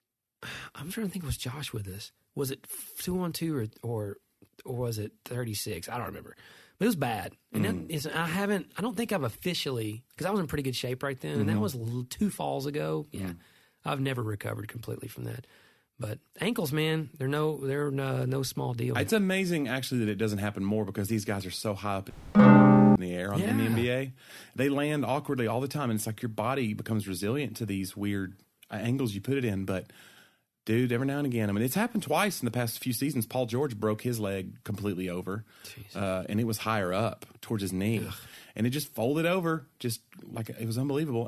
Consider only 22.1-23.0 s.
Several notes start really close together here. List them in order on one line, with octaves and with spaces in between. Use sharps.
G#3 C3 D4